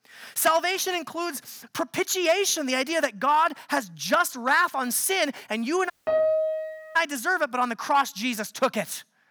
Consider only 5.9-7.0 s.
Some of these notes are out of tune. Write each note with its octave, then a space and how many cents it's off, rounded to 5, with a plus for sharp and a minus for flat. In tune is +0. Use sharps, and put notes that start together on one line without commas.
D#5 +20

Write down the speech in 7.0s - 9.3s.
I deserve it, but on the cross, Jesus took it